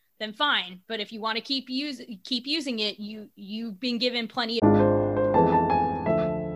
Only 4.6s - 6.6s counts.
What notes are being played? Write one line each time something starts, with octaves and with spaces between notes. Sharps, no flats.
G#1 G#2 G#3 D4 F4
C5
C5
F2 E3 G#3 B3 A5
A5
G#5
D2 D3 F3 E5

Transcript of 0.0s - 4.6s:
then fine. But if you want to keep use keep using it, you you've been given plenty